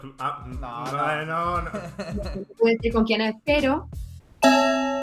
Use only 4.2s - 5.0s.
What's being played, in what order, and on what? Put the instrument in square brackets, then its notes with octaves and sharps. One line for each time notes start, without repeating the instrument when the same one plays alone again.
[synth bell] C4 C#5 E5 G#5 A5 E7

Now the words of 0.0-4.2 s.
ah, No, no, no, no. no puedo decir con quién es, pero